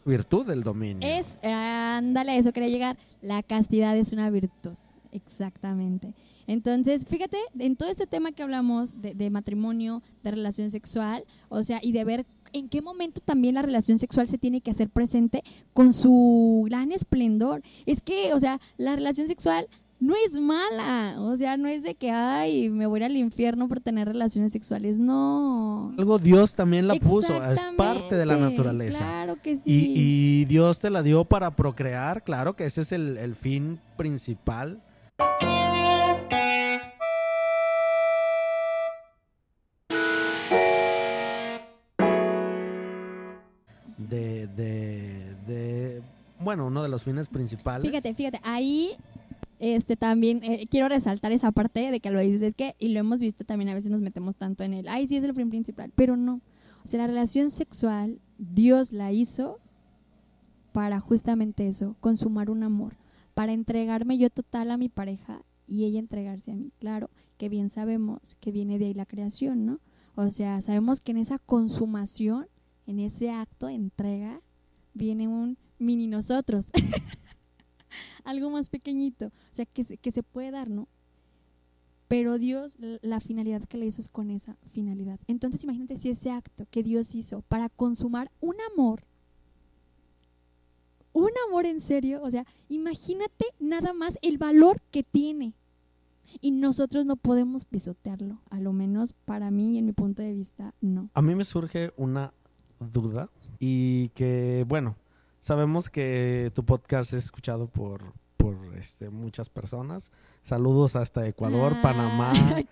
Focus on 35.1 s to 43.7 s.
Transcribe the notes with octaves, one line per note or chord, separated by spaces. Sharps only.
D5 F#5 C#6
F#1 F4
B3 G#5
E5 D6
A#3 E4 G#4 A4 F#6
F#4 A#4 C#5 E5 G#5 D7
F#3 A3 B3 E4 G#4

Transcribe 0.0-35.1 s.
Virtud del dominio. Es, ándale, a eso quería llegar. La castidad es una virtud, exactamente. Entonces, fíjate, en todo este tema que hablamos de, de matrimonio, de relación sexual, o sea, y de ver en qué momento también la relación sexual se tiene que hacer presente con su gran esplendor. Es que, o sea, la relación sexual no es mala, o sea, no es de que, ay, me voy al infierno por tener relaciones sexuales, no. Algo Dios también la puso, es parte de la naturaleza. Claro que sí. Y, y Dios te la dio para procrear, claro que ese es el, el fin principal